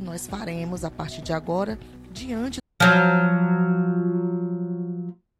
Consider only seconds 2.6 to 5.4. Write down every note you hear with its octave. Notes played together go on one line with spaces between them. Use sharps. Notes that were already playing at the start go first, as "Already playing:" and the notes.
F3 F#3